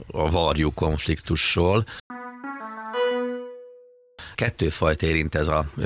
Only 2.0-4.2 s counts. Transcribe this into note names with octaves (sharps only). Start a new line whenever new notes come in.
B3
C#4
A3
A3
B3 B4
B3